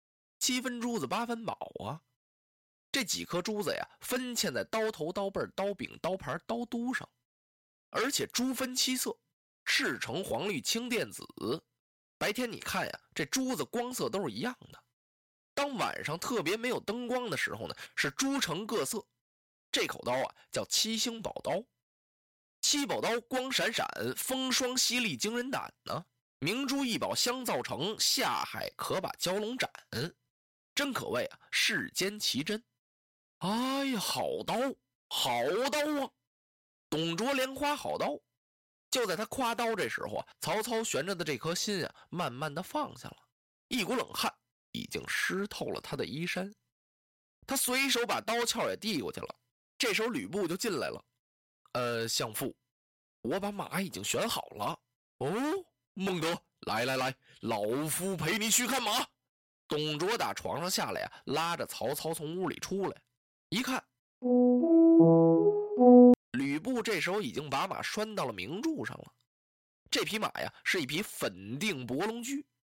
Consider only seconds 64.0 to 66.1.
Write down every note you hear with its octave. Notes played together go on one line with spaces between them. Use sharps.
B3
E4
E3
G#4
B3